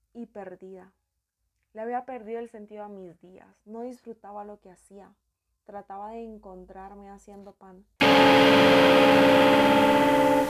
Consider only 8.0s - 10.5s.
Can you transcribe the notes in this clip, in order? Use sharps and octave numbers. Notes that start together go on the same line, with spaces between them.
C#4 D4 A4 C5